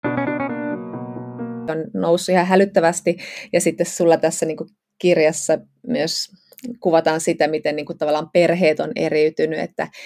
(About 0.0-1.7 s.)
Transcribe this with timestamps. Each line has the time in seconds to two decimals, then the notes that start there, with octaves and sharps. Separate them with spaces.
0.04 B2 D4
0.17 C#4
0.27 B2 D4
0.40 C#4
0.48 A#3 D4
0.71 F#3
0.93 B2
1.16 B2
1.38 A#3